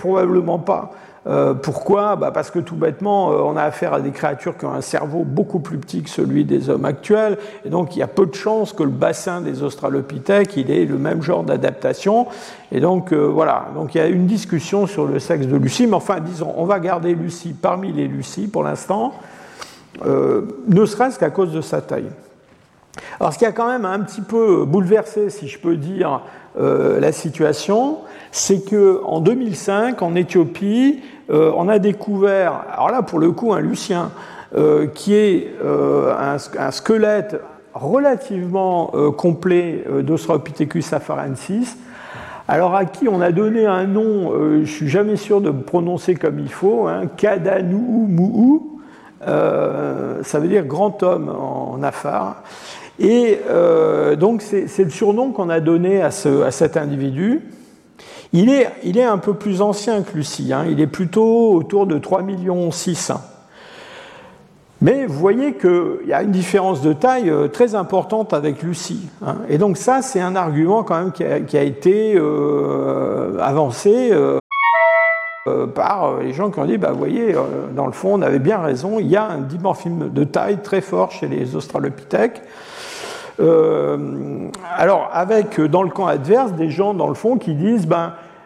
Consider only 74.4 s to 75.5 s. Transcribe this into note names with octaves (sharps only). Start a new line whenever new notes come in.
C#6
A#5
E5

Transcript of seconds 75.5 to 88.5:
par les gens qui ont dit, bah, vous voyez, dans le fond, on avait bien raison, il y a un dimorphisme de taille très fort chez les australopithèques. Alors, avec dans le camp adverse des gens, dans le fond, qui disent, ben,